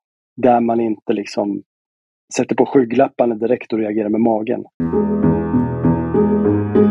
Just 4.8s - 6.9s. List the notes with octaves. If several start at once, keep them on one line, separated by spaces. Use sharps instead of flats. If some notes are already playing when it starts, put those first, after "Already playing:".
Already playing: E2
G#3
E2
B2
E2
G#3
G#2
G#3